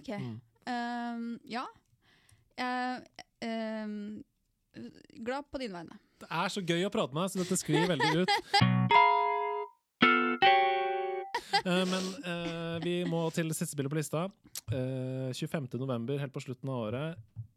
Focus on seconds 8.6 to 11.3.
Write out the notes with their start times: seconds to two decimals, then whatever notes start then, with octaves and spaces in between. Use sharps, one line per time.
8.61 B2 F#3
8.91 G#4 F5 A#5 B5
10.02 B3 F4 A4 E6 F6 C7
10.42 F#4 G4 C#5 G5 B6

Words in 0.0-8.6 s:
ok. Mm. Um, ja. Uh, um, glad på dine vegne. Det er så gøy å prate med deg, så dette sklir veldig ut.